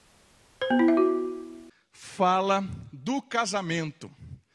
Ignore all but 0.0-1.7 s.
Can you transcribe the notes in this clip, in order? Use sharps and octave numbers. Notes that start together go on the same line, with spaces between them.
C5
B3
E4
E5
F#4